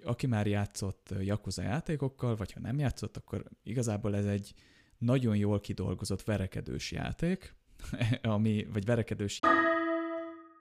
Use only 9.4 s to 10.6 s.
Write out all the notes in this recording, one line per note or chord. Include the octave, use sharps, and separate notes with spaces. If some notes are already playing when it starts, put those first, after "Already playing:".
E4 D#6 G#6 A#6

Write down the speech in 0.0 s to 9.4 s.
aki már játszott Yakuza játékokkal, vagy ha nem játszott, akkor igazából ez egy nagyon jól kidolgozott verekedős játék, ami, vagy verekedős